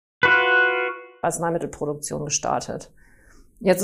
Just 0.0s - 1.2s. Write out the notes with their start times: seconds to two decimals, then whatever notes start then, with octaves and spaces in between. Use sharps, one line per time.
0.23 F4 F#4 B4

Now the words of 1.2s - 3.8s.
Arzneimittelproduktion gestartet. Jetzt